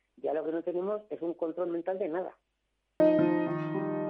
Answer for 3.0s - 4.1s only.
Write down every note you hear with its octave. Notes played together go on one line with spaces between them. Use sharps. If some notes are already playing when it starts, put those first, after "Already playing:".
Already playing: F3 D#4 D#5
F3
D#3
G3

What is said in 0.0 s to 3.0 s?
ya lo que no tenemos es un control mental de nada.